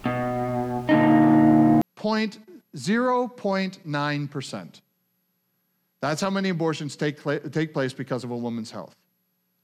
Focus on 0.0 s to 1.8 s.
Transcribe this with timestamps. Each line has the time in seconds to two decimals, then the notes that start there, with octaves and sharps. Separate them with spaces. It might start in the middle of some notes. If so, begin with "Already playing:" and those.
0.06 B2
0.89 A#2 D3 D#4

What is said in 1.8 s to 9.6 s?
0.9%. That's how many abortions take, take place because of a woman's health.